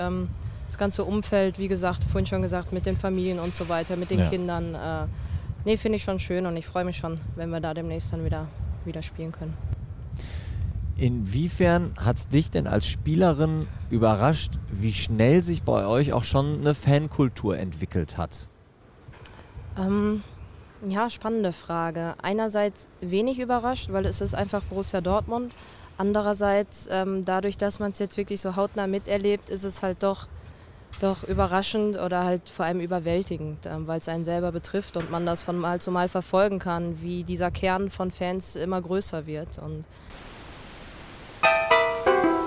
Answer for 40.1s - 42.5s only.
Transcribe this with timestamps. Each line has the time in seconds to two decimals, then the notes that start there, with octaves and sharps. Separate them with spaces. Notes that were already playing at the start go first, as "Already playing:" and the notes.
41.43 E5 G5 A5 D#6
41.71 A#4 E5 B5 D6 D#6
42.06 F#4 G4 C5 F#5
42.24 E4